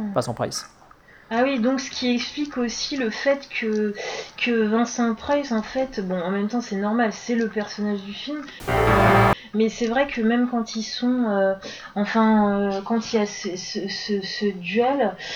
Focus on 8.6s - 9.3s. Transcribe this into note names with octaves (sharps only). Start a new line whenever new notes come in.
A#1 G4
A4
A2 G3
F4
A#1 G4